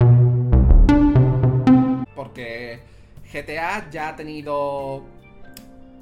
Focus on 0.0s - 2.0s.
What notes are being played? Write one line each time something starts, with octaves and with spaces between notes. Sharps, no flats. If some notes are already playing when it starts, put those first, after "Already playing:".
B2
C2
D#1
D4
C3
C3
C4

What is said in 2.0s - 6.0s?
Porque GTA ya ha tenido.